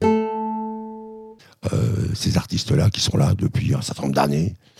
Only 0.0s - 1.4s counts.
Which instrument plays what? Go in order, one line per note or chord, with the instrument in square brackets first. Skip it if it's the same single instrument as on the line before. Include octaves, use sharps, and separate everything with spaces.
[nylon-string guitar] A3 A4